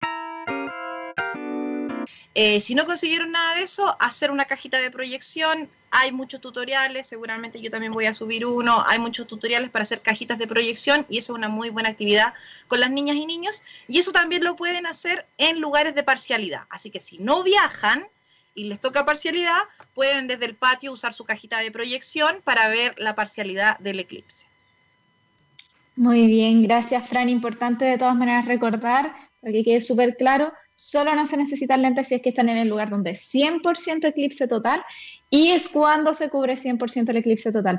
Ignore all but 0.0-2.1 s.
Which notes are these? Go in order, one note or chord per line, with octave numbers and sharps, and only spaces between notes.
E4 A#5
C#4 G4 A#4 F5
E4 C5 F5
G4 A#4 F5 G5
B3 D4 F#4 A4
A#3 C4 D4 E4 F4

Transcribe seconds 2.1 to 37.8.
eh, si no consiguieron nada de eso, hacer una cajita de proyección. Hay muchos tutoriales, seguramente yo también voy a subir uno. Hay muchos tutoriales para hacer cajitas de proyección y eso es una muy buena actividad con las niñas y niños. Y eso también lo pueden hacer en lugares de parcialidad. Así que si no viajan y les toca parcialidad, pueden desde el patio usar su cajita de proyección para ver la parcialidad del eclipse. Muy bien, gracias Fran. Importante de todas maneras recordar, para que quede súper claro, Solo no se necesitan lentes si es que están en el lugar donde es 100% eclipse total y es cuando se cubre 100% el eclipse total.